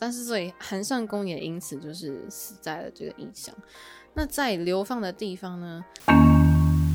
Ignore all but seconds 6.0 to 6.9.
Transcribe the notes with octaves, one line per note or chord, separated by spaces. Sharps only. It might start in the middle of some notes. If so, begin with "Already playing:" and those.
E2 D#3 A#3 C#4 C#6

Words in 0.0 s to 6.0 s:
但是所以韩相公也因此就是死在了这个异乡。那在流放的地方呢，